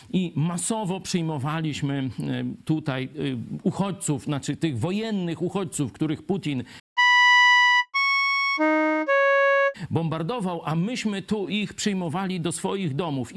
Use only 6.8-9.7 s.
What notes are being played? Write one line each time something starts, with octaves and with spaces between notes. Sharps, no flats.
B5
C#6
D#4
C#5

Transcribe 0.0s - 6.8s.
i masowo przyjmowaliśmy e, tutaj e, uchodźców, znaczy tych wojennych uchodźców, których Putin